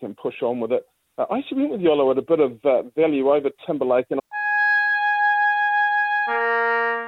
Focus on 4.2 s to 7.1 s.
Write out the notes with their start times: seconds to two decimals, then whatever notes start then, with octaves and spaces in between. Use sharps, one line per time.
4.34 G#5
6.28 A#3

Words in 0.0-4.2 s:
can push on with it. Uh, I actually went with Yolo at a bit of uh, value over Timberlake, and